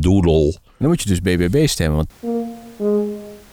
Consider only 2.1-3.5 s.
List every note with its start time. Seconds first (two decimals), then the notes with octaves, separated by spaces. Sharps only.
2.23 A#3
2.80 G#3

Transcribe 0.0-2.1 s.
Doedel. Dan moet je dus BBB stemmen, want